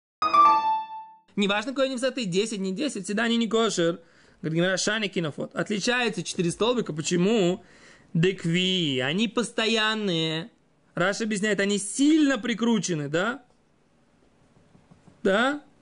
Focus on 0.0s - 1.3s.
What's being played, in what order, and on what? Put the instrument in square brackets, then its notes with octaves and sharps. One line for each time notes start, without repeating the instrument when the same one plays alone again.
[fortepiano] D#6
D6
A5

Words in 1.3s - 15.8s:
Неважно, какой они высоты, 10, не 10, всегда они не кошер. Говорит, Гимара Шани Кинофот. Отличаются четыре столбика. Почему? Декви. Они постоянные. Раш объясняет, они сильно прикручены, да? Да?